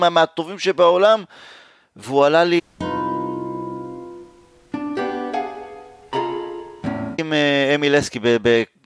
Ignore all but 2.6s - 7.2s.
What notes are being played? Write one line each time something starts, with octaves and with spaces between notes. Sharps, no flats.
C2 D#4 F4 B4
D4
B3 D4 G4
G#4 F5 F#5 G#5 A5
F4 G#4 A4 D#5 A#5 B5
E2 A2 C#4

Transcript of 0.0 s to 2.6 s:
מה, מהטובים שבעולם, והוא עלה לי